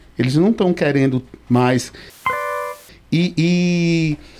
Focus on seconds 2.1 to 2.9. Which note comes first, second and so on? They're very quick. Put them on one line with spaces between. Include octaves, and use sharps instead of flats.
C6 B4 D5